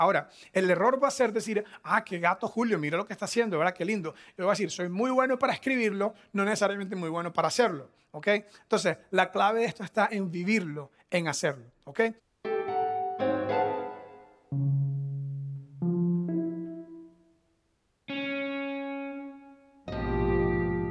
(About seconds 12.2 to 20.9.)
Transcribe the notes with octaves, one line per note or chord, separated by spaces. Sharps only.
G4 A4
F#5 A#5
D#2 G#2 F#3 C4 C#5
G#4 B4 F5 F#5 G#5 A5
C#3
F3
E4
C#4
A#1 G#2 B2 F3 G4 D#5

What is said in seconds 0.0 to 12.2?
Ahora, el error va a ser decir, ah, qué gato Julio, mira lo que está haciendo, ¿verdad? Qué lindo. Yo voy a decir, soy muy bueno para escribirlo, no necesariamente muy bueno para hacerlo, ¿ok? Entonces, la clave de esto está en vivirlo, en hacerlo, ¿ok?